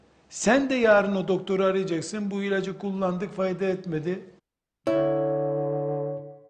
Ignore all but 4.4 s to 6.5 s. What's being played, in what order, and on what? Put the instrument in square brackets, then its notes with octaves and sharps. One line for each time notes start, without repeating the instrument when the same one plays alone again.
[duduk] D3 [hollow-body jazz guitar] E4 [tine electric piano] C#5